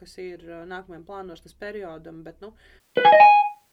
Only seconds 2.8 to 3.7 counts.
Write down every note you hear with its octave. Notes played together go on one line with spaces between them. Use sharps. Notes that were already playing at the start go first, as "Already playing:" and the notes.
B4
G#5
D#5
G#5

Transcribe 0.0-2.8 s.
kas ir uh, nākamajam plānošanas periodam. Bet, nu,